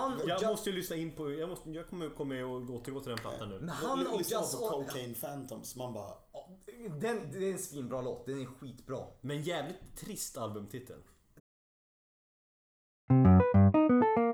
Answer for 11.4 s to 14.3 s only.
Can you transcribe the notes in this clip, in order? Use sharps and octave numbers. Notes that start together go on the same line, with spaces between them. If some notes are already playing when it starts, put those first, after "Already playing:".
C3
F#2
B4
G2
D#4
B3
A4
A#3